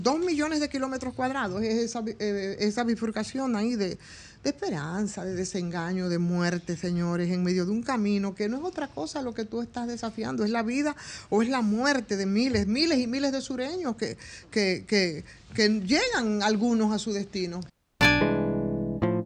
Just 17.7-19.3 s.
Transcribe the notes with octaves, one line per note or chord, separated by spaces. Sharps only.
B1 D4 D5 G#5
C2 E3 G#3
A2 F3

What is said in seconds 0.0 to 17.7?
Dos millones de kilómetros cuadrados. Es esa, eh, esa bifurcación ahí de, de esperanza, de desengaño, de muerte, señores, en medio de un camino que no es otra cosa lo que tú estás desafiando, es la vida o es la muerte de miles, miles y miles de sureños que, que, que, que llegan algunos a su destino.